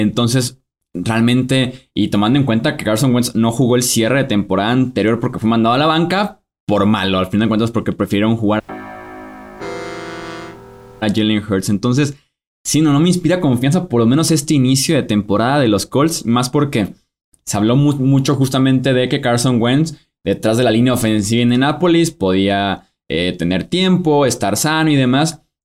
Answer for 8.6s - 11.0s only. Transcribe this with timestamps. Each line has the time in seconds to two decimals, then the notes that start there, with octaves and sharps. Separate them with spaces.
8.69 G#1
9.60 D#1 E3 F3 B4